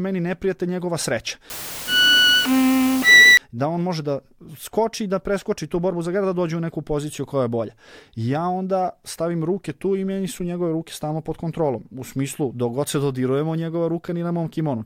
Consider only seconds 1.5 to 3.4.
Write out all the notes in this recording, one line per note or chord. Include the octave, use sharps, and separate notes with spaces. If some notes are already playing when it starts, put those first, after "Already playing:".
F#6
C4
B6